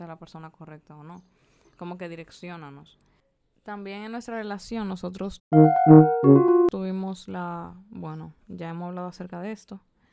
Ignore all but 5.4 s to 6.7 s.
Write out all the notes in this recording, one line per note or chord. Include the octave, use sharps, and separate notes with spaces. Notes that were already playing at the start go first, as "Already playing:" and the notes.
D#3 F5
F#5
F#5
D#3 A#4
C#3 F#4
F4
F4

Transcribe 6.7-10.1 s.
tuvimos la, bueno, ya hemos hablado acerca de esto.